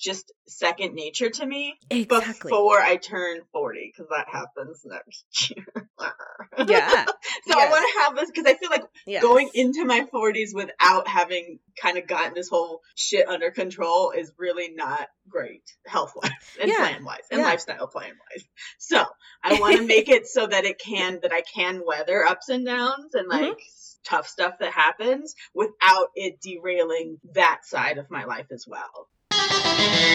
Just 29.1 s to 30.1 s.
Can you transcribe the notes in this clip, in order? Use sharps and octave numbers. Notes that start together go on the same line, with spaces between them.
G#4
G4
G4
E4
G#3
E3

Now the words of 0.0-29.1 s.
just second nature to me Exactly. before I turn 40, because that happens next year. Yeah. So I want to have this because I feel like Yes. going into my 40s without having kind of gotten this whole shit under control is really not great health wise and Yeah. plan wise and Yeah. lifestyle plan wise. So I want to make it so that it can, that I can weather ups and downs and Mm-hmm. Tough stuff that happens without it derailing that side of my life as well.